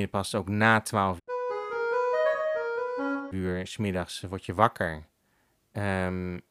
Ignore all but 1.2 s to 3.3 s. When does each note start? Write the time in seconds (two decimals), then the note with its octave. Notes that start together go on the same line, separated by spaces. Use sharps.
1.28 B4
1.50 G#4
1.71 A#4
1.92 B4
2.13 D#5
2.25 C#5
2.34 D#5
2.55 A#4
2.77 B4
2.98 C#4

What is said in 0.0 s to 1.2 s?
je pas ook na twaalf